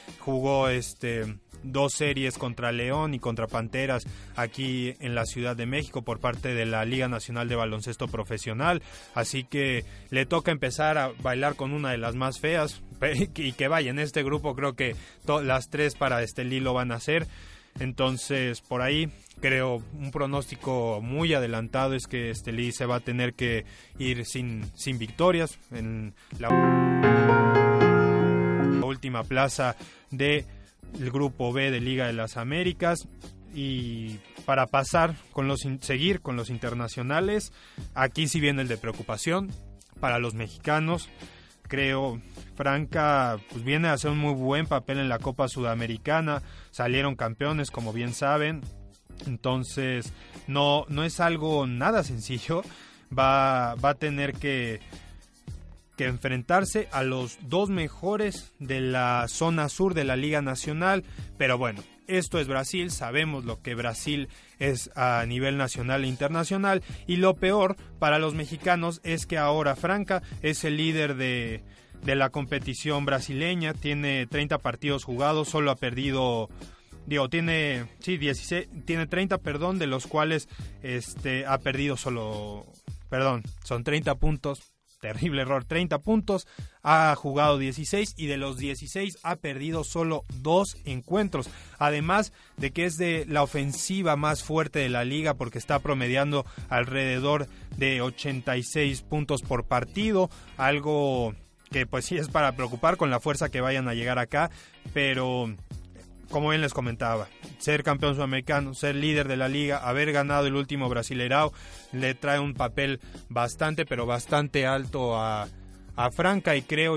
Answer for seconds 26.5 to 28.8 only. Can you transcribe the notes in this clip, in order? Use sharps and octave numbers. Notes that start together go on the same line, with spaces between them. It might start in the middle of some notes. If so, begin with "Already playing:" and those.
Already playing: C3 F3 F#4 C5
C3
A#2 G#4
A#4
A#2
G#4
F3 G#4
F3
C#3